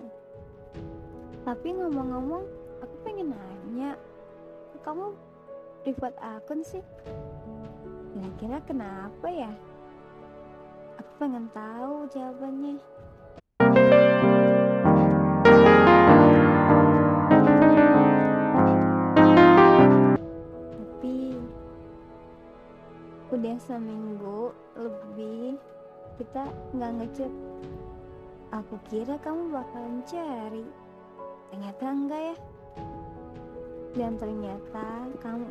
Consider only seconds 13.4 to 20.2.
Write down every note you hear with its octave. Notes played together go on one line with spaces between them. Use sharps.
C3 G3 A#3 A#4
C5
D5
C3 G3 A#3
F2 D#3 G3 A#3
F2 D#3 G3 A#3 A#4
G#4
F4
G2 D#3 A#3 D4
G2 D#3 A#3 D4
D3 G#3 C4 D#4
D4
D#4
D4
D3 G#3 C4
G#2 F3 C4
G#2 F3 C4 D#4
F4
G4
C3 G3 D4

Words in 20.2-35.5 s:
Tapi udah seminggu lebih kita nggak ngecek aku kira kamu bakalan cari. Ternyata enggak ya. Dan ternyata kamu